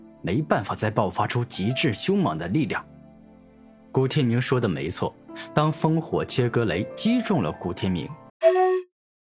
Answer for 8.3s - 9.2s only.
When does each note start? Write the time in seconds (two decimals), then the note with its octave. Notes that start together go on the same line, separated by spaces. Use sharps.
8.42 F#4 E5
8.55 F#5